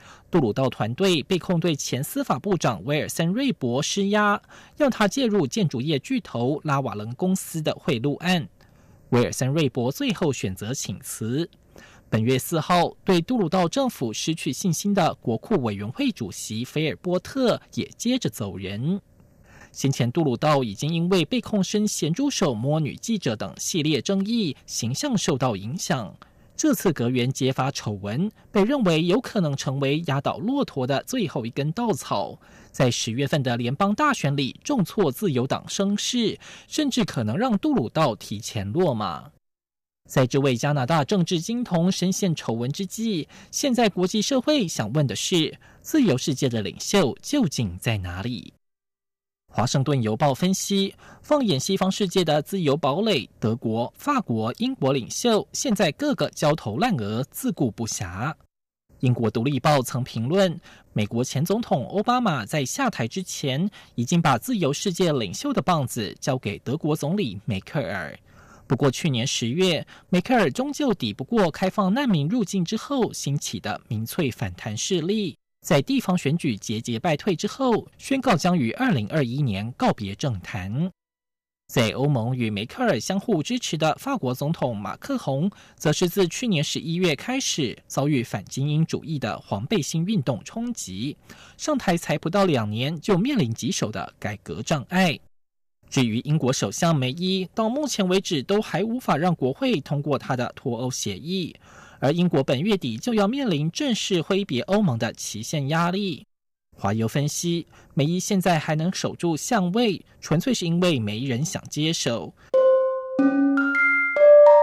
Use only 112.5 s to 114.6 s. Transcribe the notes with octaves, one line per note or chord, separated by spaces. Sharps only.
C5
C#4
F6
C7
D5
A#5